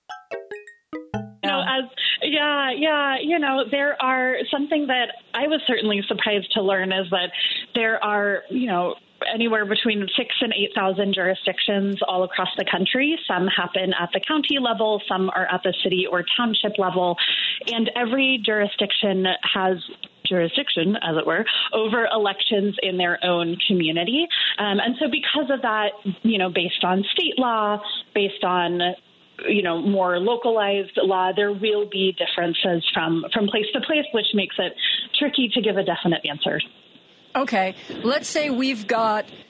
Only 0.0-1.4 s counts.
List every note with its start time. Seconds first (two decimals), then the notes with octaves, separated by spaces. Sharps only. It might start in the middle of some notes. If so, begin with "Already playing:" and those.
0.09 F#5 G#5 E6 G6
0.31 G4 A#4 C#5 E5
0.51 G#4 A#6 D#7
0.67 A#6
0.93 D#4 B4
1.14 A#2 G#3 A4 E5 G5 F#6